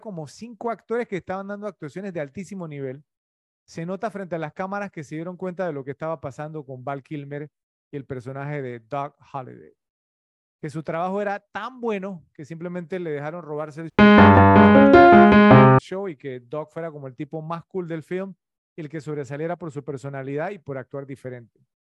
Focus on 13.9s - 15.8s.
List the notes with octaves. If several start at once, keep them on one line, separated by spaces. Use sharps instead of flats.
G#3
G2
G2
G#3
C#4
F4
G#3
G#3
C3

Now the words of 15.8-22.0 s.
show y que Doug fuera como el tipo más cool del film y el que sobresaliera por su personalidad y por actuar diferente.